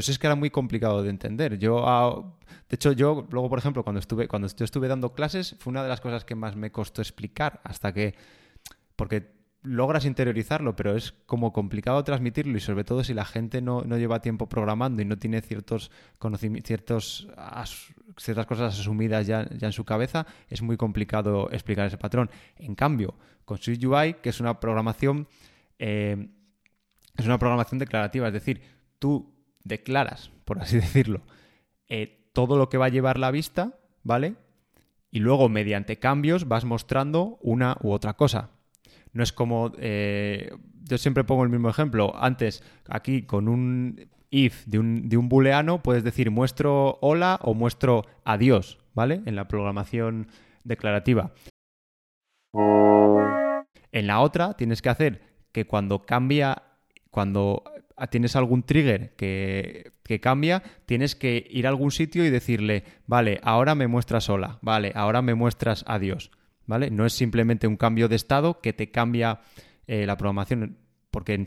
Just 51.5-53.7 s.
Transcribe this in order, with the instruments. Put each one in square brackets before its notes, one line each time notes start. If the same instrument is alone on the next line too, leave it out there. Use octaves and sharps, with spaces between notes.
[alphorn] G#2 [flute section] E5 G#5 A#5
[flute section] C#4 D#5